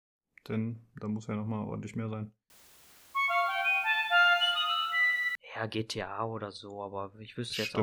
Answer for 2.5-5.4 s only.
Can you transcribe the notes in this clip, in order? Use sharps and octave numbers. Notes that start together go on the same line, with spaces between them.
C#6
F5
G5
D#7
A5
F5
F#7
D#6
E6
B6
B6